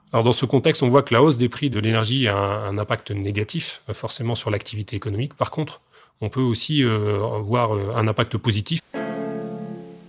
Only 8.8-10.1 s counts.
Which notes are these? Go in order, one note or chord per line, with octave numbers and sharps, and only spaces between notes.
C#2 F3 A3 C#4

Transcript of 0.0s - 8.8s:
Alors dans ce contexte, on voit que la hausse des prix de l'énergie a un, impact négatif euh, forcément sur l'activité économique. Par contre, on peut aussi euh, voir euh, un impact positif.